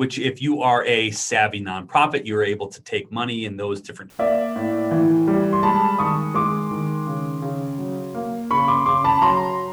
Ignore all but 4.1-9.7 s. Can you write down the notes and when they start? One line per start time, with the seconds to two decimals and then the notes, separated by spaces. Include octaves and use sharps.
4.19 A#3 D5 E5
4.56 A2
4.91 E3
5.28 G3
5.53 C6
5.63 G#3 A5 B5
5.99 D#3 C#6 D#6
6.34 G#3 C6 D6
6.71 D#3
7.07 C#3
7.42 C#3
7.78 F#3
8.15 A#3
8.51 C#3 B5 C#6
8.68 C6 D6
8.86 C#3 C6 D6
9.04 A5 B5
9.22 F#3 A#5 C6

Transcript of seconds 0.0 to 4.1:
Which, if you are a savvy nonprofit, you're able to take money in those different